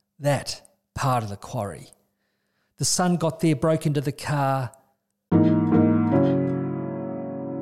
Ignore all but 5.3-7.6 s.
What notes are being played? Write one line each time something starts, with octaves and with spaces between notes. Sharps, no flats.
G#2 E3 A#3 D#4
G#2 E3 A#3 D#4
C#3 F#3 C#4 E4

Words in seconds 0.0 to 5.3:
that part of the quarry. The son got there, broke into the car,